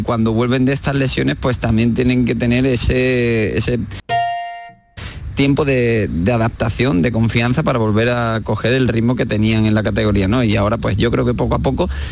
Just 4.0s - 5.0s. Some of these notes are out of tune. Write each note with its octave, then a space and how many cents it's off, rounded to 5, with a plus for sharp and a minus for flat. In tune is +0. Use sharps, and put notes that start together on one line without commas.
A#4 -10 F5 +0